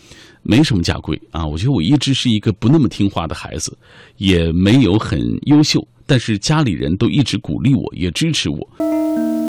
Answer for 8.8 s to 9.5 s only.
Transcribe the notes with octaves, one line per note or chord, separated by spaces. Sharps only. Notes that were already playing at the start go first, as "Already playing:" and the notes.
Already playing: D#4 E5
D#4
A#3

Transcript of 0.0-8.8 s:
没什么家规啊，我觉得我一直是一个不那么听话的孩子，也没有很优秀，但是家里人都一直鼓励我，也支持我。